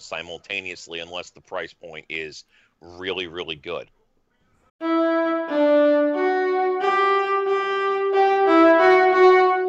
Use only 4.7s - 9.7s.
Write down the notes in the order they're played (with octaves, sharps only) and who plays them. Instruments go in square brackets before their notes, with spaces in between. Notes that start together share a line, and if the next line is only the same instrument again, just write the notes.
[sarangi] E4
D4
F#4
G4
G4
G4
E4
F#4
F#4